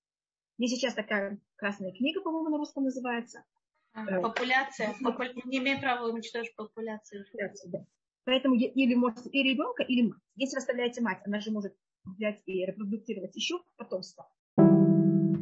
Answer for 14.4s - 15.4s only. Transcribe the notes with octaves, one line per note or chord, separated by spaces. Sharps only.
D#3 F#3 G3 E4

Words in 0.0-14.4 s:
Есть сейчас такая красная книга, по-моему, на русском называется. Ага, популяция. Попу... Не имеем права уничтожить популяцию. да. Поэтому или может и ребенка, или мать. Если вы оставляете мать, она же может взять и репродуктировать еще потомство.